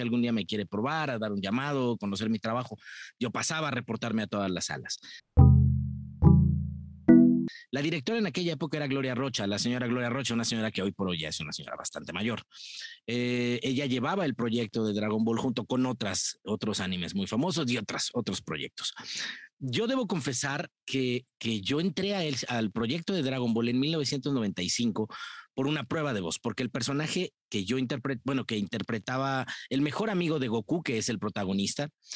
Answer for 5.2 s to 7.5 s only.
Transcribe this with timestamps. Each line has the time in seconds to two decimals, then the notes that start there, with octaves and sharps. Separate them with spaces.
5.37 E2 C3 E3 G#3
6.22 E2 C#3 E3 G3
7.08 D#3 G3 B3 E4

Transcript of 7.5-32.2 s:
La directora en aquella época era Gloria Rocha, la señora Gloria Rocha, una señora que hoy por hoy ya es una señora bastante mayor. Eh, ella llevaba el proyecto de Dragon Ball junto con otras, otros animes muy famosos y otras, otros proyectos. Yo debo confesar que, que yo entré al proyecto de Dragon Ball en 1995 por una prueba de voz, porque el personaje que yo interpreté, bueno, que interpretaba el mejor amigo de Goku, que es el protagonista,